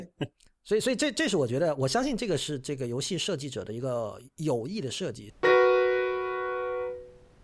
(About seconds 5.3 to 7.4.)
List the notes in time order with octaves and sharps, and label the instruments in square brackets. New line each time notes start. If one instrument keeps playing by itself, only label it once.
[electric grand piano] F#4 A#4 B4 A#6